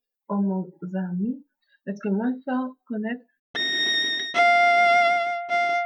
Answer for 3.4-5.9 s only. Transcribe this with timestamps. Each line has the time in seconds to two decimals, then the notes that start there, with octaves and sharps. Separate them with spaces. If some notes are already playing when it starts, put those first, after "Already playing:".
3.56 A#6
4.35 F5
5.50 F5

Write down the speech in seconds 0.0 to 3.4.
en mon amis parce que moi, faire connaître